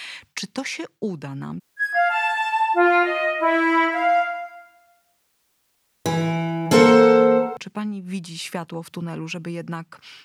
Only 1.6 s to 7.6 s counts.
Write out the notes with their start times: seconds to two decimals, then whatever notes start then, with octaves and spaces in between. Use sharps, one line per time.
1.78 G#6
1.94 F5
2.10 A5
2.75 F4
3.05 D#5
3.40 E4
3.92 F5
6.06 E3
6.71 A#3 A4 C5 F#5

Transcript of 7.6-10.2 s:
Czy pani widzi światło w tunelu, żeby jednak